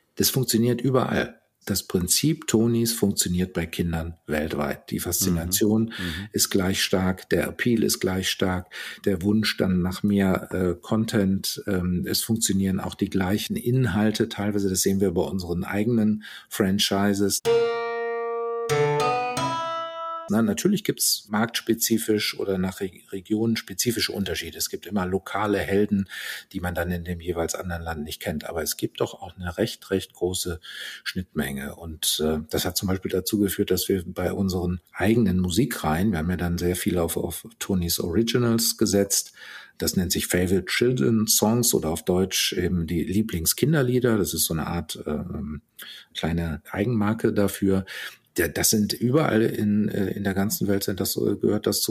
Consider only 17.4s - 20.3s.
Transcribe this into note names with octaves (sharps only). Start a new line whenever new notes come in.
A#3
D3
B3
E4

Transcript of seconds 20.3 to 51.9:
Na, natürlich gibt's marktspezifisch oder nach Re Regionen spezifische Unterschiede. Es gibt immer lokale Helden, die man dann in dem jeweils anderen Land nicht kennt. Aber es gibt doch auch eine recht, recht große Schnittmenge. Und äh, das hat zum Beispiel dazu geführt, dass wir bei unseren eigenen Musikreihen, wir haben ja dann sehr viel auf, auf Tonys Originals gesetzt, das nennt sich Favorite Children Songs oder auf Deutsch eben die Lieblingskinderlieder. Das ist so eine Art äh, kleine Eigenmarke dafür ja, das sind überall in, äh, in der ganzen Welt sind das, gehört das zu